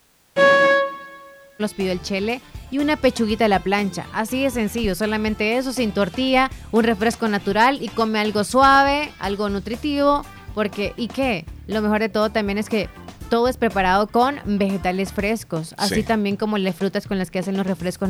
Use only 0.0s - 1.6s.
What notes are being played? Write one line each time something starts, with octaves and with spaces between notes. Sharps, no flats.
C#5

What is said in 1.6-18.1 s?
los pidió el chele y una pechuguita a la plancha. Así de sencillo, solamente eso, sin tortilla, un refresco natural y come algo suave, algo nutritivo, porque ¿y qué? Lo mejor de todo también es que todo es preparado con vegetales frescos, así Sí. también como las frutas con las que hacen los refrescos